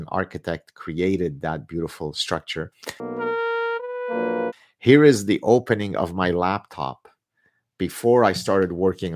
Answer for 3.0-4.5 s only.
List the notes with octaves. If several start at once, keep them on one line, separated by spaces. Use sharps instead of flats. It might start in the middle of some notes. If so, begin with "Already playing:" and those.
Already playing: B1 B2 A#3
A#4
B4
A#1 A#2 F#3 A#3